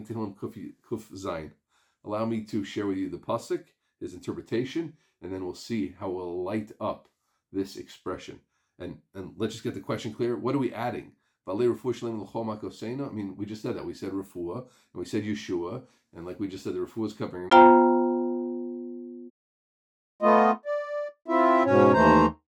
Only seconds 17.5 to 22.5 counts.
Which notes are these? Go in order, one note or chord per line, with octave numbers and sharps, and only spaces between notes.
B3 F4 C5 F5 G5 A#5
A3 B3 F4 D#5
D5
C4 E4 F4 E5
G#2 B2 C#4 C#5
D#2 E3 A3 C5 A#5